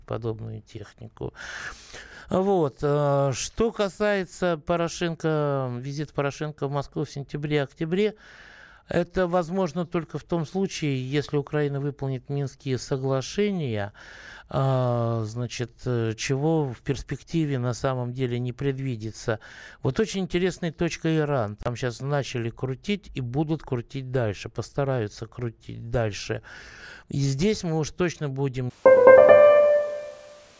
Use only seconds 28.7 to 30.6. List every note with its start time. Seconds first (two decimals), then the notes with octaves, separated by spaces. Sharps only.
28.86 C5
28.97 B4
29.07 C5
29.18 D5
29.29 D5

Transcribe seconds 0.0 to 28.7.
подобную технику. Вот. Э, что касается Порошенко, визита Порошенко в Москву в сентябре-октябре, Это возможно только в том случае, если Украина выполнит Минские соглашения, а, значит, э, чего в перспективе на самом деле не предвидится. Вот очень интересная точка Иран. Там сейчас начали крутить и будут крутить дальше, постараются крутить дальше. И здесь мы уж точно будем